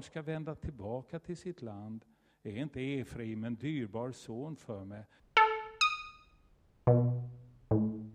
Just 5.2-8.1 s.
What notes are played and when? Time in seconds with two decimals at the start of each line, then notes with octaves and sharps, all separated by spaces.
5.37 A4
5.81 D#6
6.87 B2
7.71 A2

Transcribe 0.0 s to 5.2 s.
ska vända tillbaka till sitt land. Är inte Efraim en dyrbar son för mig?